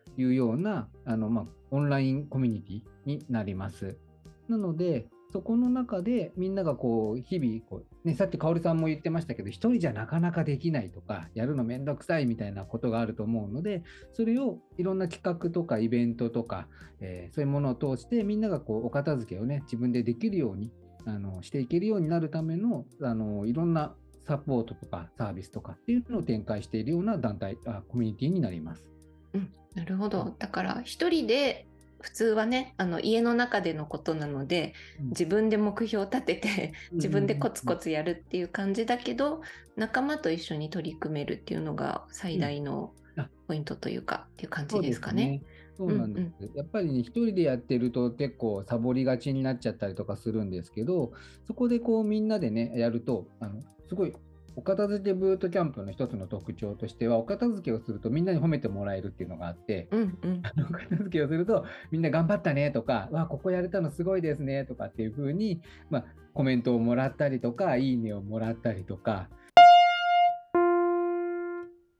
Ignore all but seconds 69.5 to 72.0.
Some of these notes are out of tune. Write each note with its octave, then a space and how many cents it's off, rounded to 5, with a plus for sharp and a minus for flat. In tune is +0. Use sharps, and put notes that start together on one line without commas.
F5 +10
F4 -5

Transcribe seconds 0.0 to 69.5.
いうような、あの、まあ、オンラインコミュニティになります。なので、そこの中でみんながこう日々こう、ね、さっき香織さんも言ってましたけど一人じゃなかなかできないとかやるのめんどくさいみたいなことがあると思うのでそれをいろんな企画とかイベントとか、えー、そういうものを通してみんながこうお片付けをね自分でできるようにあのしていけるようになるためのあのいろんなサポートとかサービスとかっていうのを展開しているような団体あコミュニティになります。うん、なるほど。だから一人で普通はねあの家の中でのことなので、自分で目標を立てて自分でコツコツやるっていう感じだけど、仲間と一緒に取り組めるっていうのが最大のポイントというか、っていう感じですかね。そうなんです。うんうん、やっぱりね、一人でやってると結構サボりがちになっちゃったりとかするんですけど、そこでこうみんなでね、やると、あのすごいお片付けブートキャンプの一つの特徴としては、お片付けをするとみんなに褒めてもらえるっていうのがあって、うんうん、お片付けをするとみんな頑張ったねとか、わ、ここやれたのすごいですねとかっていうふうに、まあ、コメントをもらったりとか、いいねをもらったりとか